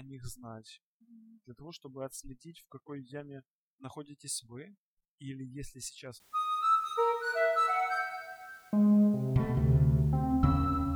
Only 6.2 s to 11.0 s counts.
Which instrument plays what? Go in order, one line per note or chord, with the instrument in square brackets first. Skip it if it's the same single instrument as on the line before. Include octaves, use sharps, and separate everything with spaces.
[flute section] D#6
E6
D#6
A#4
F#6
E5
E6
F#5
G6
[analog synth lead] G#3
C3
[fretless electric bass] B2 A3
[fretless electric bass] D2 [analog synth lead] C3
[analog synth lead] C4
[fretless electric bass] D#2 C#3 C#4 [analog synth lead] E6